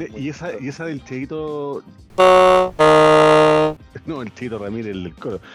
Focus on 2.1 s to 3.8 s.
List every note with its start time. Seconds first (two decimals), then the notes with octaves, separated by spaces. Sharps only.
2.19 F#3
2.80 D#3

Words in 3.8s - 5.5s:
no, el Cheito Ramírez, el del coro.